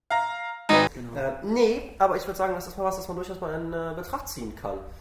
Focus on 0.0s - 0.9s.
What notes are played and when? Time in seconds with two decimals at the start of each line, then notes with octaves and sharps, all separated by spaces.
0.10 F5 A#5
0.69 G#1 D#4 B4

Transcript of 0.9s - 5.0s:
genau. Äh, nee, aber ich würde sagen, das ist mal was, das man durchaus mal in äh, Betracht ziehen kann.